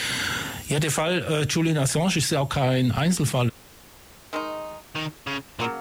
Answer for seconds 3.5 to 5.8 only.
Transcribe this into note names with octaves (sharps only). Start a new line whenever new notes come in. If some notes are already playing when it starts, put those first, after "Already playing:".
D#3 G#3 D#4
D#3
C#3
A#2 C#3 F#3 A#3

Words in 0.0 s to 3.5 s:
Ja, der Fall äh, Julian Assange ist ja auch kein Einzelfall.